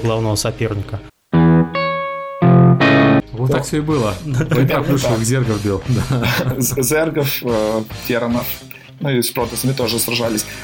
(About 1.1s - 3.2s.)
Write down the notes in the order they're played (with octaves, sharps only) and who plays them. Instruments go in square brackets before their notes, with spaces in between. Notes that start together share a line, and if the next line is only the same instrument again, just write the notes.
[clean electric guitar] E2 E3
C#5
C3 F3
C#2 A2 A3 C#4 D#5